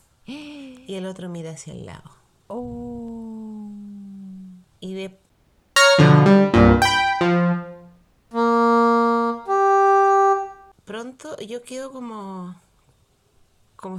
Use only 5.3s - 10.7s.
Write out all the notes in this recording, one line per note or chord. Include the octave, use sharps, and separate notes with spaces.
C#5 A#5 F6 A#6
B2 D3 F3
G3
C2 G2 A#2
G5 B5
F3
A#3
G4